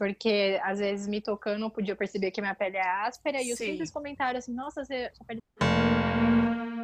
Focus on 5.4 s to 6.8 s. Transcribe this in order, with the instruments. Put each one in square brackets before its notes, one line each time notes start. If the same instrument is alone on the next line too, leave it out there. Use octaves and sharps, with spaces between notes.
[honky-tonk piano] F1 [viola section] A#3